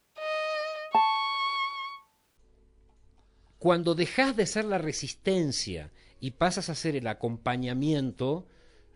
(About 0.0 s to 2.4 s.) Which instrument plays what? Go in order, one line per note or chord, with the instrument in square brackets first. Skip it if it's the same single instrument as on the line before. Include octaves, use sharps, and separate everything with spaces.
[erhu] D#5
[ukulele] A5 [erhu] C#6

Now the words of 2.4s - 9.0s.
cuando dejas de ser la resistencia y pasas a ser el acompañamiento,